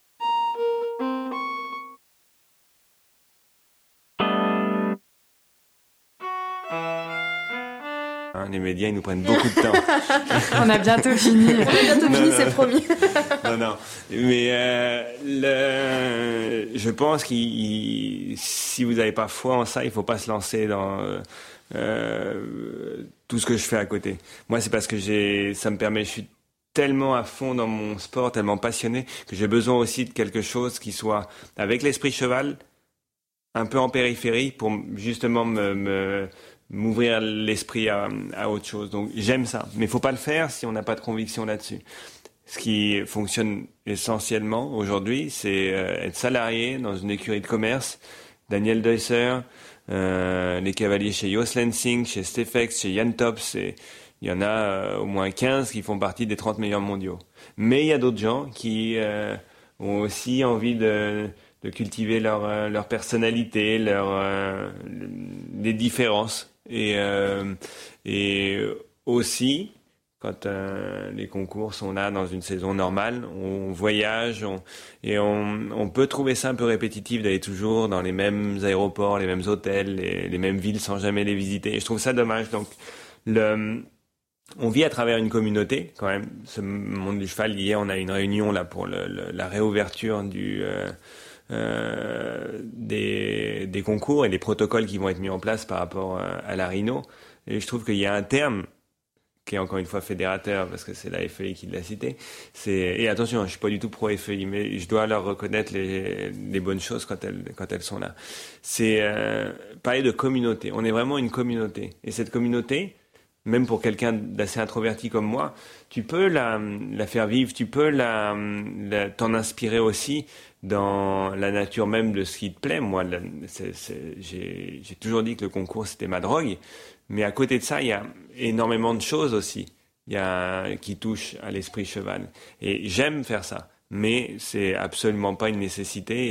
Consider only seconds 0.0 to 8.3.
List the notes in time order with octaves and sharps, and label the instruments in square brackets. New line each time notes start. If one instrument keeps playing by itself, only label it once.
[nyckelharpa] A#5
A#4
C4
C#6
[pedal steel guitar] G3 A3 B3 D4 D#5
[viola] F#4
E3 E5
F5
B3
D4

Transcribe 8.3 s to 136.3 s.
Hein. Les médias, ils nous prennent beaucoup de temps. On a bientôt fini. On a bientôt fini, c'est promis. non, non. Mais euh, le... je pense que si vous n'avez pas foi en ça, il faut pas se lancer dans euh, tout ce que je fais à côté. Moi, c'est parce que j'ai, ça me permet, je suis tellement à fond dans mon sport, tellement passionné, que j'ai besoin aussi de quelque chose qui soit avec l'esprit cheval, un peu en périphérie pour justement me, m'ouvrir l'esprit à, à, autre chose. Donc j'aime ça, mais faut pas le faire si on n'a pas de conviction là-dessus. Ce qui fonctionne essentiellement aujourd'hui, c'est euh, être salarié dans une écurie de commerce. Daniel Deusser, euh, les cavaliers chez Jos Lansing, chez Stefex, chez Jan Tops, il y en a euh, au moins 15 qui font partie des 30 meilleurs mondiaux. Mais il y a d'autres gens qui euh, ont aussi envie de de cultiver leur, euh, leur personnalité, leur, euh, les différences. Et, euh, et aussi, quand les concours sont là dans une saison normale, on voyage on, et on, on, peut trouver ça un peu répétitif d'aller toujours dans les mêmes aéroports, les mêmes hôtels, les, les, mêmes villes sans jamais les visiter. Et je trouve ça dommage. Donc, le, on vit à travers une communauté quand même. Ce monde du cheval, hier, on a une réunion là pour le, la réouverture du euh, des, des, concours et des protocoles qui vont être mis en place par rapport euh, à la Rhino. Et je trouve qu'il y a un terme qui est encore une fois fédérateur parce que c'est la FEI qui l'a cité. C'est et attention, je suis pas du tout pro FEI, mais je dois leur reconnaître les, les bonnes choses quand elles quand elles sont là. C'est euh, parler de communauté. On est vraiment une communauté et cette communauté, même pour quelqu'un d'assez introverti comme moi, tu peux la, la faire vivre, tu peux la, la t'en inspirer aussi dans la nature même de ce qui te plaît. Moi, j'ai toujours dit que le concours c'était ma drogue, mais à côté de ça, il y a énormément de choses aussi, il y a qui touchent à l'esprit cheval. Et j'aime faire ça, mais c'est absolument pas une nécessité.